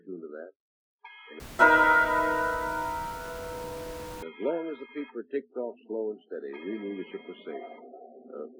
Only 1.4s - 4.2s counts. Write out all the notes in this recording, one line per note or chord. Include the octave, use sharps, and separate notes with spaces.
D#4 A#4 B4 E5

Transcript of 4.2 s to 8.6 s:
as long as the peeper ticked off slow and steady, we knew the ship was safe. Uh,